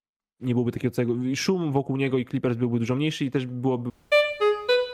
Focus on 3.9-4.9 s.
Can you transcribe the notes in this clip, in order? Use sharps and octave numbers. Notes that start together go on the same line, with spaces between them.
D5
G#4
B4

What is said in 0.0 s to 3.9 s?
nie byłoby takiego całego, szum wokół niego i Clippers byłby dużo mniejszy i też byłoby